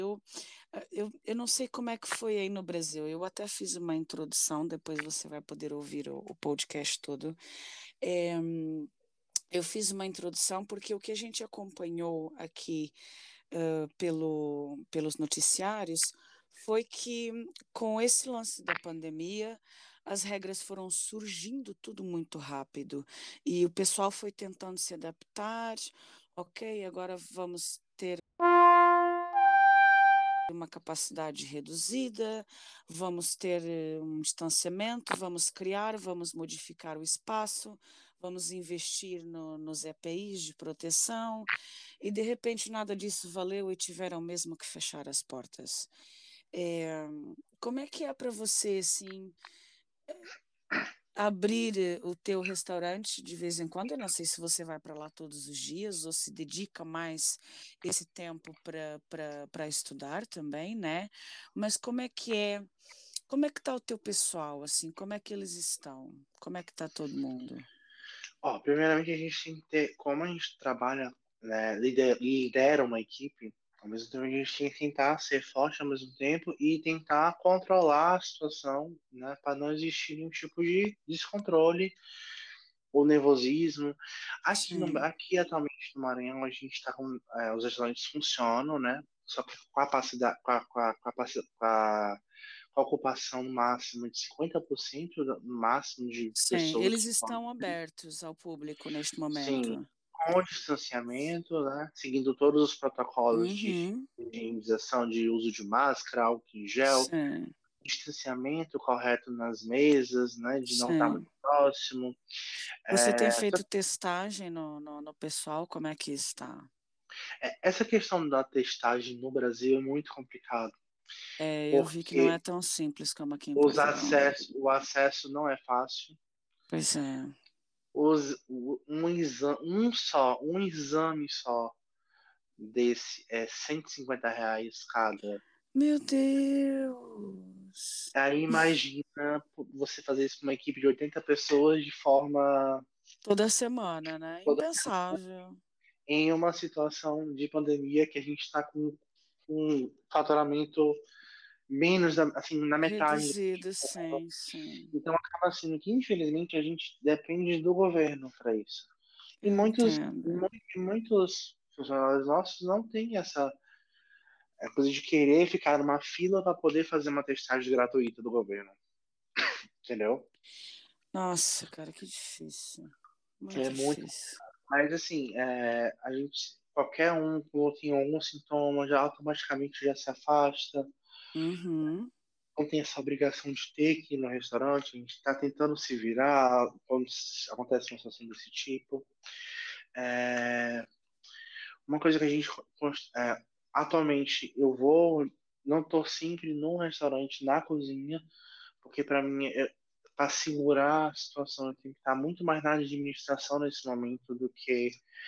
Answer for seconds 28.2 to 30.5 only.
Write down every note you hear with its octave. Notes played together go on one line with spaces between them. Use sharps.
F4
G5